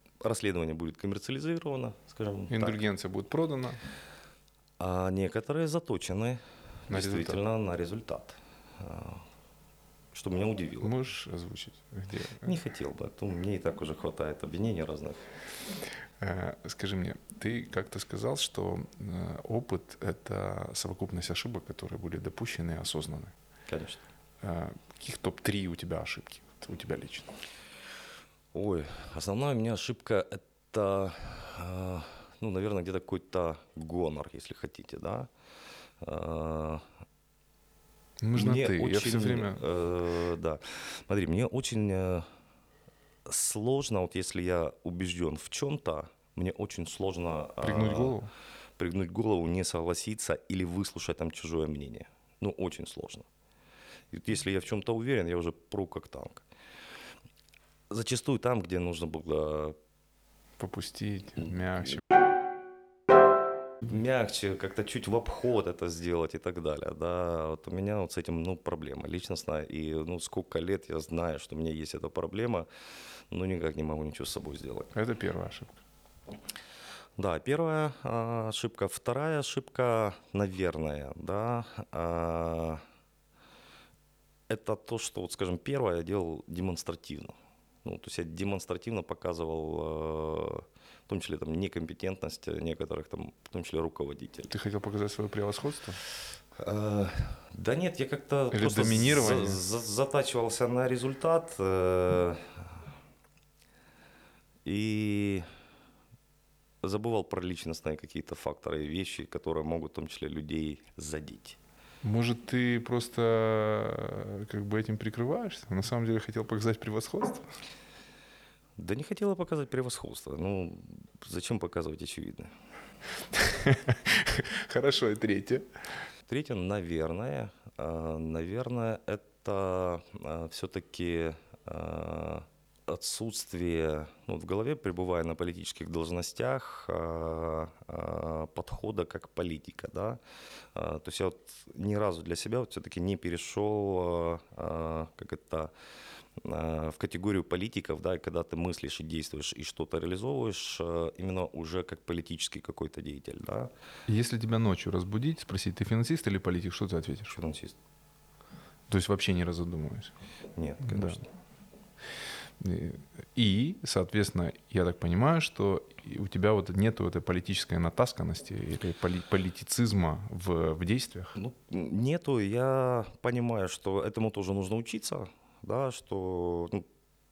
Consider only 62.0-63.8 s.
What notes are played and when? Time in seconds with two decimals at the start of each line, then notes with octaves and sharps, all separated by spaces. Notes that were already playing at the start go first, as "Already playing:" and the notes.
62.11 F#4 F#5 G5
63.09 G4 C5 E5 F#5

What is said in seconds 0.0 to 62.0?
расследование будет коммерциализировано, скажем Индульгенция так. будет продана. А некоторые заточены На действительно на результат. Что меня удивило. Можешь озвучить? Где? Не хотел бы, а то мне и так уже хватает обвинений разных. Э, Скажи мне, ты как-то сказал, что э, опыт– это совокупность ошибок, которые были допущены и осознаны. Конечно. Э, Каких топ-3 у тебя ошибки? У тебя лично. Ой, основная у меня ошибка это, ну, наверное, где-то какой-то гонор, если хотите, да. Э, Мы же на Мне ты. Я очень, все время... э, да. Смотри, мне очень э, сложно, вот если я убежден в чем-то, мне очень сложно... э, Пригнуть голову? Пригнуть голову, не согласиться или выслушать там чужое мнение. Ну, очень сложно. Если я в чем-то уверен, я уже пру как танк. Зачастую там, где нужно было Попустить, мягче.